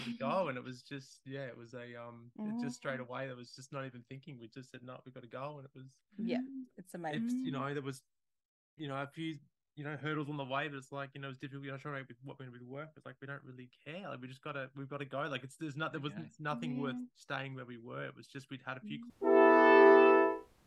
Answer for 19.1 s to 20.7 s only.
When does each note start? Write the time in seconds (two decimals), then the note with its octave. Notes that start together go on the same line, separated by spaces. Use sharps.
19.23 B3 E4 G4 A4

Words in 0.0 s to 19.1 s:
could go, and it was just yeah, it was a um, it just straight Mhm. away. There was just not even thinking. We just said no, we got to go, and it was Yeah. Mm. It's amazing. it's you know there was you know a few you know hurdles on the way, but it's like you know it's difficult. You know, trying to make with what we're with work. It's like we don't really care. Like we just gotta we've got to go. Like it's there's not there was Yeah. it's nothing worth staying where we were. It was just we'd had a few Mm.